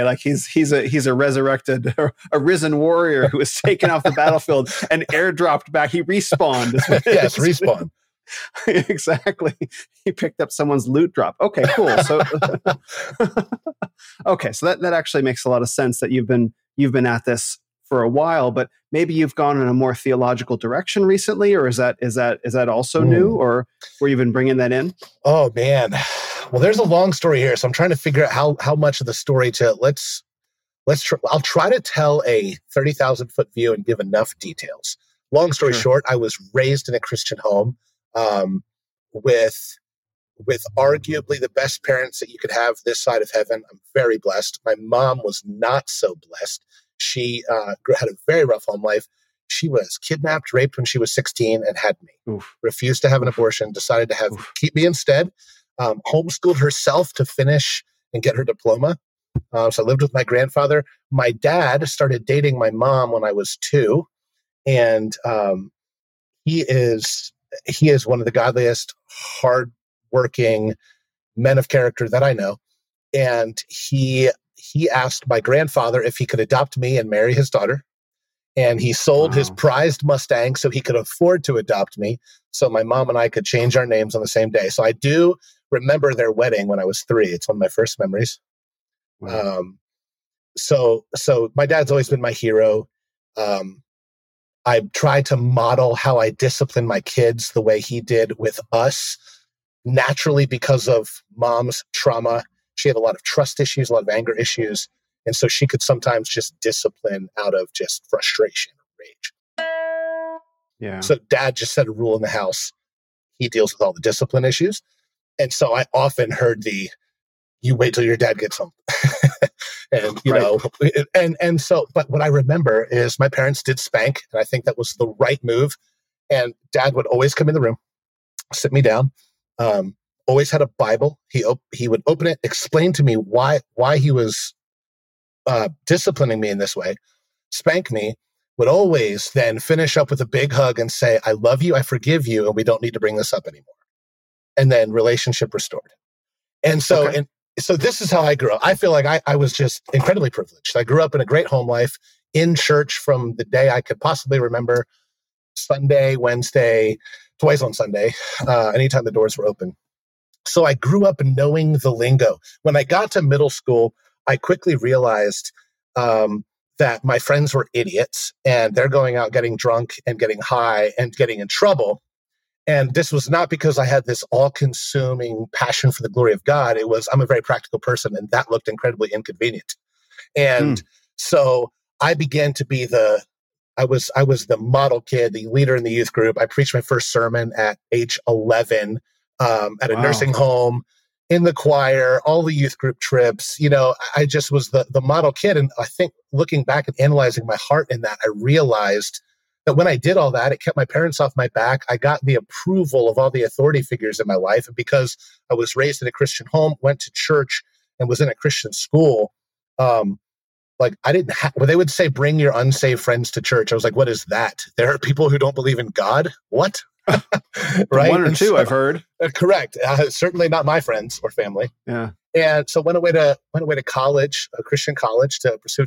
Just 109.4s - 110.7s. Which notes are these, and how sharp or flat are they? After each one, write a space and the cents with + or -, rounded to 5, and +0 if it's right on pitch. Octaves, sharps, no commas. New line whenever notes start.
E4 -25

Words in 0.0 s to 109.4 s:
Like he's he's a he's a resurrected, a risen warrior who was taken off the battlefield and airdropped back. He respawned. yes, respawn. exactly. He picked up someone's loot drop. Okay, cool. So okay, so that, that actually makes a lot of sense that you've been you've been at this for a while, but maybe you've gone in a more theological direction recently, or is that is that is that also mm. new, or were you been bringing that in? Oh man, well, there's a long story here, so I'm trying to figure out how how much of the story to let's let's. Tr- I'll try to tell a thirty thousand foot view and give enough details. Long story sure. short, I was raised in a Christian home um, with with arguably the best parents that you could have this side of heaven. I'm very blessed. My mom was not so blessed. She uh, had a very rough home life. She was kidnapped, raped when she was 16, and had me. Oof. Refused to have an abortion. Decided to have Oof. keep me instead um, homeschooled herself to finish and get her diploma. Uh, so I lived with my grandfather. My dad started dating my mom when I was two, and um, he is he is one of the godliest, hardworking men of character that I know. And he he asked my grandfather if he could adopt me and marry his daughter. And he sold wow. his prized Mustang so he could afford to adopt me. So my mom and I could change our names on the same day. So I do remember their wedding when I was three. It's one of my first memories. Wow. Um, so so my dad's always been my hero. Um, I tried to model how I discipline my kids the way he did with us. Naturally, because of mom's trauma, she had a lot of trust issues, a lot of anger issues. And so she could sometimes just discipline out of just frustration or rage.